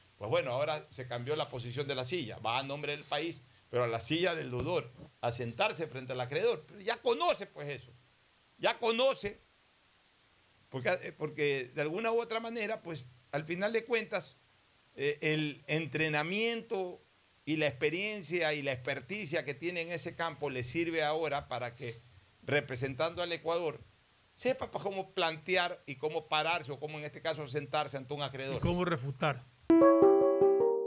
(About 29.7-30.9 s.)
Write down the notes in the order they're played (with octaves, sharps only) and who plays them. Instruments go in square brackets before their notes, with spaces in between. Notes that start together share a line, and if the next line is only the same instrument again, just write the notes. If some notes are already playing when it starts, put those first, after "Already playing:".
Already playing: [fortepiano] E4
[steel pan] C#5
G4
C#5
G4
A#4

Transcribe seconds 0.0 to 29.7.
Pues bueno, ahora se cambió la posición de la silla, va a nombre del país, pero a la silla del deudor, a sentarse frente al acreedor. Ya conoce pues eso, ya conoce, porque, eh, porque de alguna u otra manera, pues al final de cuentas, eh, el entrenamiento y la experiencia y la experticia que tiene en ese campo le sirve ahora para que representando al Ecuador sepa pues, cómo plantear y cómo pararse o cómo en este caso sentarse ante un ¿Y acreedor. cómo refutar?